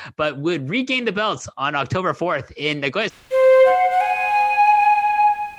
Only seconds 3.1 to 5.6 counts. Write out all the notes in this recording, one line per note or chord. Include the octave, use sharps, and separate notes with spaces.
C5
F#5
F#5
G#5